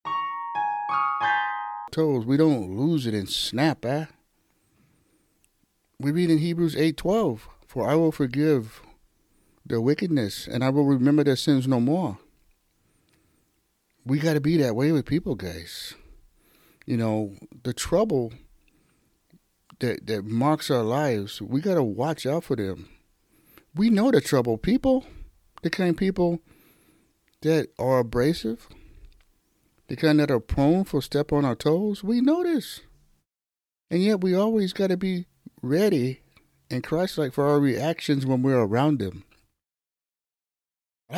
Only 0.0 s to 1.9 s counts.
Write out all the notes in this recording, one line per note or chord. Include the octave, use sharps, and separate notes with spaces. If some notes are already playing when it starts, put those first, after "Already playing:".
A#5 C#6
G#5
C#6 D#6 F6
G#5 A#5 C6 G6 A6 B6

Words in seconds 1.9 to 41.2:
toes, we don't lose it and snap, eh? We read in Hebrews 8:12, "For I will forgive their wickedness, and I will remember their sins no more." We got to be that way with people, guys. you know, the trouble that that marks our lives, we got to watch out for them. We know the trouble. People, the kind of people that are abrasive, the kind that are prone for step on our toes, we know this. And yet we always got to be ready and Christ-like for our reactions when we're around them. I